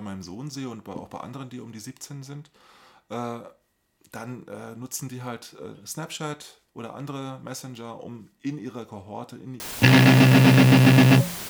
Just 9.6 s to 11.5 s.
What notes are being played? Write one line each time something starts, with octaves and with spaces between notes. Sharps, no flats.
B1 C3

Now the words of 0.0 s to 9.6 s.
meinem Sohn sehe und bei, auch bei anderen, die um die 17 sind, äh, dann äh, nutzen die halt äh, Snapchat oder andere Messenger, um in ihrer Kohorte, in